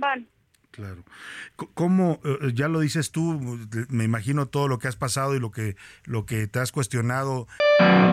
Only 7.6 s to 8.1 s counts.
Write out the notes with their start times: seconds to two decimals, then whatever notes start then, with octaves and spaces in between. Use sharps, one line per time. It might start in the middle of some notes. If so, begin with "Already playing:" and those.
Already playing: D5
7.79 F#3 B3